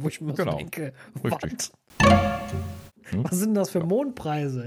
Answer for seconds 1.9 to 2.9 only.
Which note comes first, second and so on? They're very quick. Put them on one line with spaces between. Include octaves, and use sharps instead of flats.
A5 C#5 D6 F5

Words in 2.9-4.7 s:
hm? was sind das für Mondpreise,